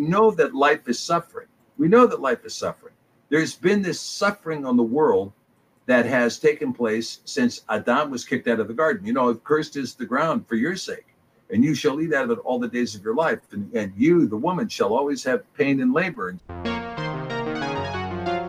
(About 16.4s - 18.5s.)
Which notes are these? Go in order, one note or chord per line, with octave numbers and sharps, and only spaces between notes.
F2
A#3 C#5 C#6
A#3
D#3 C5 C6
C3
A#3 A#4 A#5
D#3
F#5
C#3 G#4 G#5
F#2 A#5
G#5
F#2 F#4 F#5
F3
F#3 F4 F5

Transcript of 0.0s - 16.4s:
know that life is suffering. We know that life is suffering. There's been this suffering on the world that has taken place since Adam was kicked out of the garden. You know, if cursed is the ground for your sake, and you shall eat out of it all the days of your life. And, and you, the woman, shall always have pain and labor, and